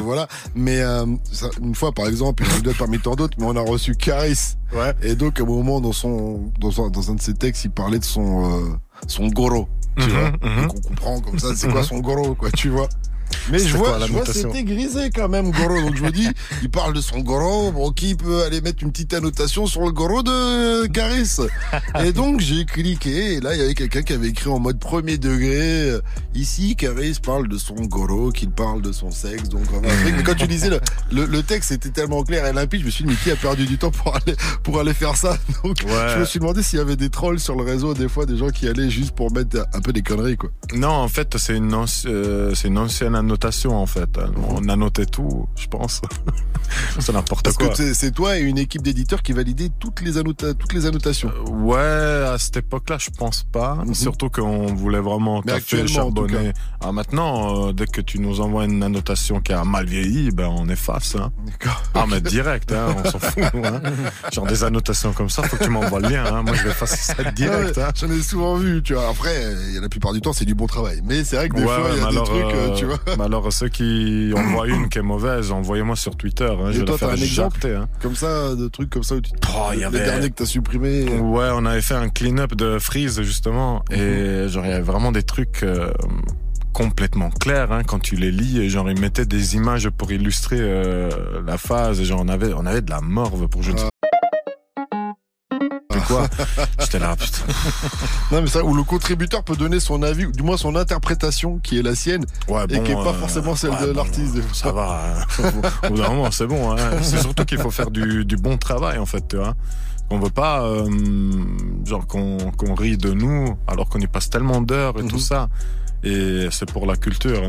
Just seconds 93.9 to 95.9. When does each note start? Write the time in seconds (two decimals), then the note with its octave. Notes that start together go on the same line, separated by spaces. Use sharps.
94.03 D#5
94.12 F5
94.23 F5
94.33 D#5
94.47 C#5
94.77 C#4
94.92 G#3
95.51 C4
95.60 C#4
95.71 C#4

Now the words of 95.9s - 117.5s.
plus quoi. J'étais là, putain. Non, mais ça, où le contributeur peut donner son avis, ou du moins son interprétation, qui est la sienne, Ouais, et bon, qui est pas euh, forcément celle ouais, de l'artiste. des Ça va. hein. Au bout d'un moment, c'est bon. Hein. C'est surtout qu'il faut faire du, du bon travail, en fait, tu vois. On veut pas, euh, genre, qu'on qu'on rit de nous, alors qu'on y passe tellement d'heures et Mhm. tout ça. Et c'est pour la culture.